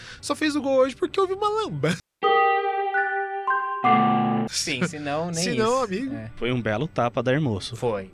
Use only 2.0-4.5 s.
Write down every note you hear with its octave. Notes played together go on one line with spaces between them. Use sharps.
G4 G#4 A#4 D#6
F#6 A6
C6 G6
B2 A3 F#5 D6 C7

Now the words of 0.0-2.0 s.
só fez o gol hoje porque houve uma lambança.